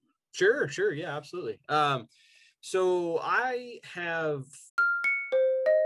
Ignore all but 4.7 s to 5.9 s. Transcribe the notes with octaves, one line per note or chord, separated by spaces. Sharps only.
F6
C#7
C5
D#5